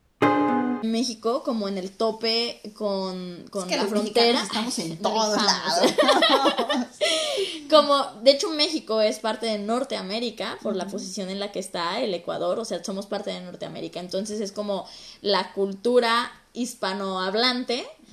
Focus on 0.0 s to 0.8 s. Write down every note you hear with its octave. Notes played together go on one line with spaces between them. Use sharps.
D4 G#4 C5
B3